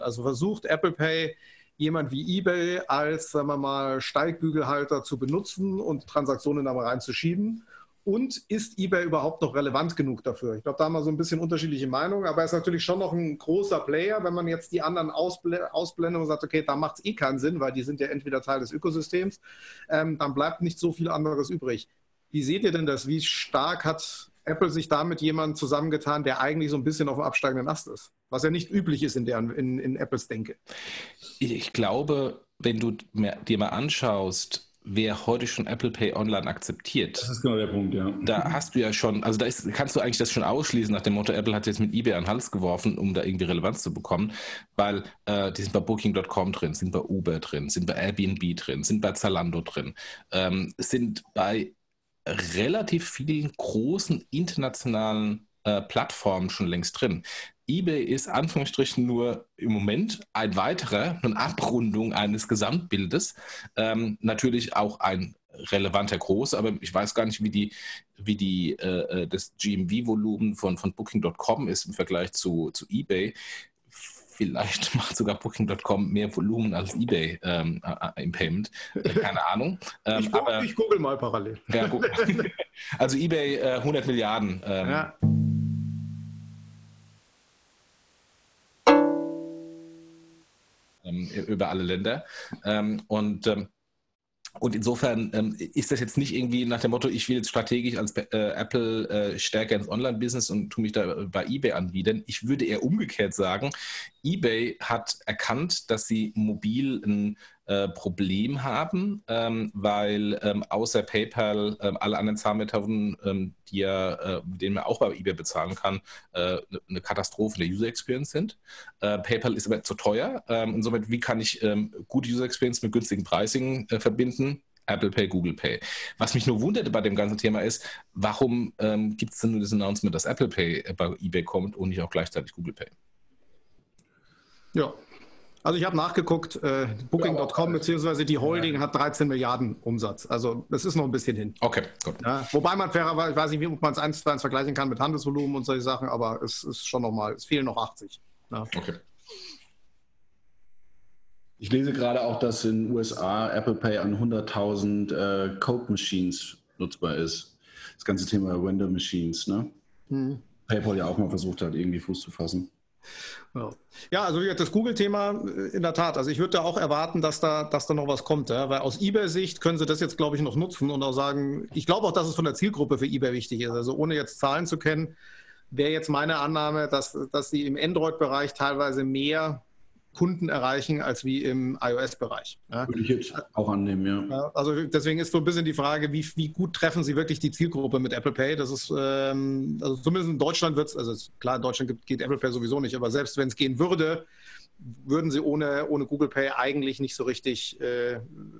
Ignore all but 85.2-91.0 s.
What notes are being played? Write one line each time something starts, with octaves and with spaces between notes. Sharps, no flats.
G#2 D#3 A3
E3 D4 C#5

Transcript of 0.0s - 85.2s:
Also versucht Apple Pay jemand wie eBay als, sagen wir mal, Steigbügelhalter zu benutzen und Transaktionen da mal reinzuschieben und ist eBay überhaupt noch relevant genug dafür? Ich glaube, da haben wir so ein bisschen unterschiedliche Meinungen, aber er ist natürlich schon noch ein großer Player, wenn man jetzt die anderen ausbl ausblendet und sagt, okay, da macht es eh keinen Sinn, weil die sind ja entweder Teil des Ökosystems, ähm, dann bleibt nicht so viel anderes übrig. Wie seht ihr denn das? Wie stark hat Apple sich da mit jemandem zusammengetan, der eigentlich so ein bisschen auf dem absteigenden Ast ist? Was ja nicht üblich ist in, der, in, in Apples Denke. Ich glaube, wenn du dir mal anschaust, wer heute schon Apple Pay online akzeptiert. Das ist genau der Punkt, ja. Da hast du ja schon, also da ist, kannst du eigentlich das schon ausschließen nach dem Motto, Apple hat jetzt mit eBay an den Hals geworfen, um da irgendwie Relevanz zu bekommen, weil äh, die sind bei Booking.com drin, sind bei Uber drin, sind bei Airbnb drin, sind bei Zalando drin, ähm, sind bei relativ vielen großen internationalen äh, Plattformen schon längst drin eBay ist Anführungsstrichen nur im Moment ein weiterer, eine Abrundung eines Gesamtbildes. Ähm, natürlich auch ein relevanter Groß, aber ich weiß gar nicht, wie die, wie die äh, äh das GMV-Volumen von, von Booking.com ist im Vergleich zu, zu eBay. Vielleicht macht sogar Booking.com mehr Volumen als eBay ähm, äh, im Payment. Äh, keine Ahnung. Ähm, ich, guck, aber, ich google mal parallel. Ja, also eBay äh, 100 Milliarden ähm, ja.